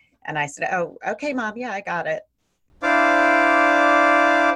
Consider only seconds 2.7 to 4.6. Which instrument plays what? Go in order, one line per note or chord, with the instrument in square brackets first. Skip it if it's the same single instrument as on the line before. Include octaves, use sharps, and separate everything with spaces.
[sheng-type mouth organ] D4 E4 C5 D5 F5 D6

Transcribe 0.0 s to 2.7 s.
And I said, Oh, okay, mom. Yeah, I got it.